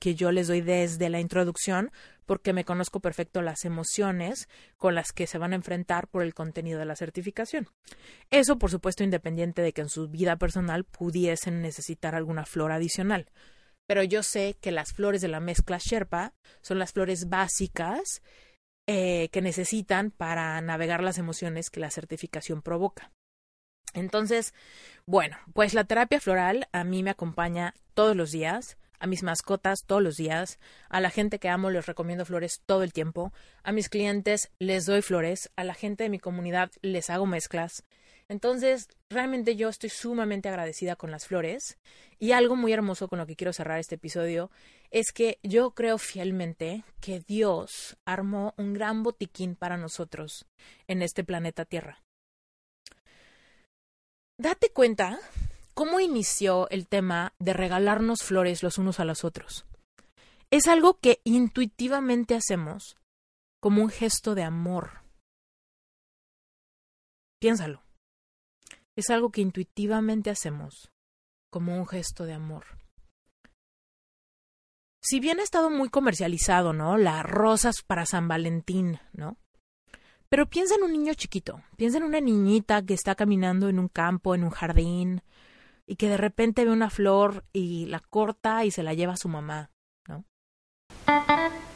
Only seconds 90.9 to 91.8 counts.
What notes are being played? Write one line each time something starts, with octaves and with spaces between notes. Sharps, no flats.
D4
D4
E4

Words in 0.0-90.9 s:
Que yo les doy desde la introducción porque me conozco perfecto las emociones con las que se van a enfrentar por el contenido de la certificación. Eso, por supuesto, independiente de que en su vida personal pudiesen necesitar alguna flor adicional. Pero yo sé que las flores de la mezcla Sherpa son las flores básicas eh, que necesitan para navegar las emociones que la certificación provoca. Entonces, bueno, pues la terapia floral a mí me acompaña todos los días a mis mascotas todos los días, a la gente que amo les recomiendo flores todo el tiempo, a mis clientes les doy flores, a la gente de mi comunidad les hago mezclas. Entonces, realmente yo estoy sumamente agradecida con las flores y algo muy hermoso con lo que quiero cerrar este episodio es que yo creo fielmente que Dios armó un gran botiquín para nosotros en este planeta Tierra. Date cuenta ¿Cómo inició el tema de regalarnos flores los unos a los otros? Es algo que intuitivamente hacemos como un gesto de amor. Piénsalo. Es algo que intuitivamente hacemos como un gesto de amor. Si bien ha estado muy comercializado, ¿no? Las rosas para San Valentín, ¿no? Pero piensa en un niño chiquito, piensa en una niñita que está caminando en un campo, en un jardín, y que de repente ve una flor y la corta y se la lleva a su mamá, ¿no?